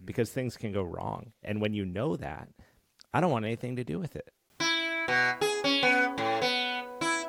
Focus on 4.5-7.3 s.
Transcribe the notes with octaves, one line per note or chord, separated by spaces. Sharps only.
E4
B2
G#4
C#4
B3
A2
B3
E4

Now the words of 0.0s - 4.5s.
because things can go wrong. And when you know that, I don't want anything to do with it,